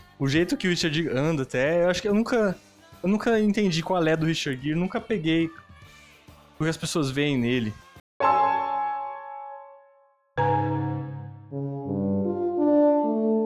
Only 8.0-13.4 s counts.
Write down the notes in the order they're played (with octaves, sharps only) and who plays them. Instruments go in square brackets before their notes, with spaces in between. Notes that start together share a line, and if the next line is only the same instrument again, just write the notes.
[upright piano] C#5 G#5 A5 C6 E6
[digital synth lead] G#2 [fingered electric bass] C#3 [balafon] B4 G#5 A#5
[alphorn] C#3
G2
F4
D4
A3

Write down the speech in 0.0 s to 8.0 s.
o jeito que o Richard anda até. Eu acho que eu nunca, eu nunca entendi qual é do Richard Gere, nunca peguei o que as pessoas veem nele.